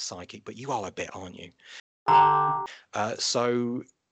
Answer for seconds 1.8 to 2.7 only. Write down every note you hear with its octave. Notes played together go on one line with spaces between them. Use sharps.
D3 G4 A#5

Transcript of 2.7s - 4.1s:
Uh, so